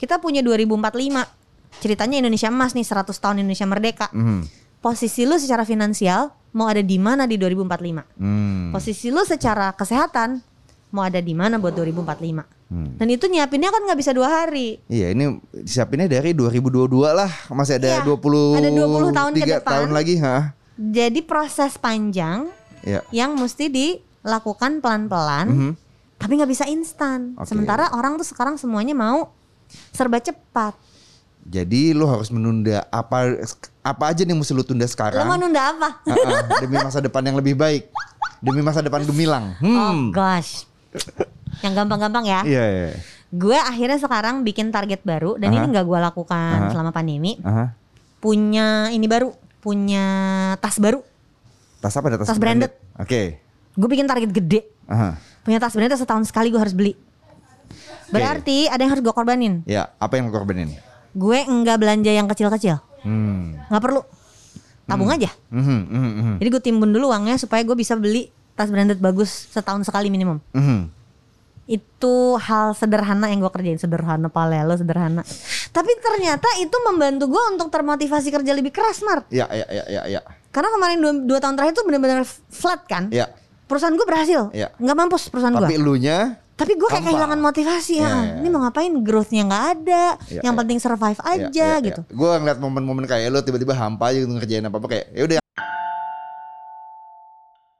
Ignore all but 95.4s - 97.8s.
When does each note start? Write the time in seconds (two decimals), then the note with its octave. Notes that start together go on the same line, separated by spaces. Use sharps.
95.58 F5 F#5 A5 F#6 G6